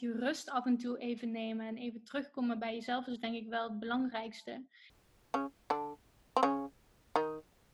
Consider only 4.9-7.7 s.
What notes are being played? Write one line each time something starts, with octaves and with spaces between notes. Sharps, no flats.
C#3 C#4
D3 D4
C4
C#3 C#4
D#3 D#4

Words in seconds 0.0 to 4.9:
die rust af en toe even nemen en even terugkomen bij jezelf is denk ik wel het belangrijkste.